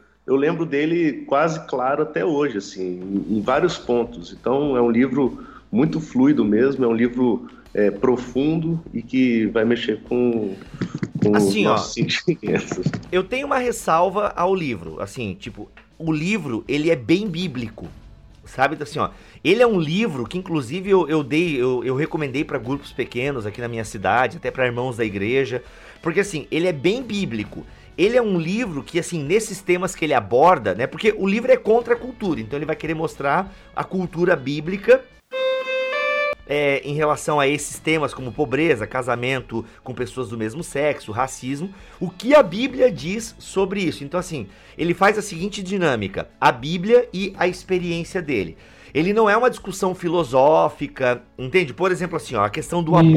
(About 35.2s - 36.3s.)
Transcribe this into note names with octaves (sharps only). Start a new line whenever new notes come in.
C5
C5
D5